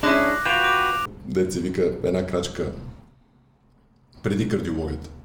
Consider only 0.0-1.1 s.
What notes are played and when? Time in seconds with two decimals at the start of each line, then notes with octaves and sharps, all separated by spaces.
0.03 G#3 C#4 D4 E4 D6 F#6 A#6
0.46 F4 F#4 B4 G5 D7 E7 F7
0.64 D6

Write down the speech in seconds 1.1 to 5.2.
деца вика, една крачка преди кардиологията.